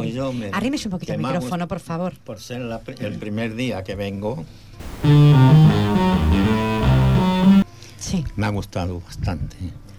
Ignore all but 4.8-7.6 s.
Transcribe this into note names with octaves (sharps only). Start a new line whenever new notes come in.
D3
C3
D#3
G#2
F#3
D#2
G2
A2
C2
F#3
G3